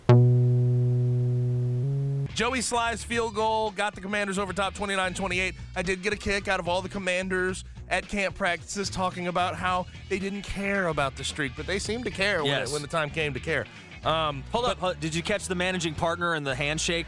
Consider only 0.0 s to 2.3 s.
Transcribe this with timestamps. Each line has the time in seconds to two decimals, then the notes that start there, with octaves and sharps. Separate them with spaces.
0.09 B2
1.83 C#3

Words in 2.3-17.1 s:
Joey Slye's field goal got the Commanders over top 29 28. I did get a kick out of all the Commanders at camp practices talking about how they didn't care about the streak, but they seemed to care when, Yes. it, when the time came to care. Um, Hold up. hold- Did you catch the managing partner and the handshake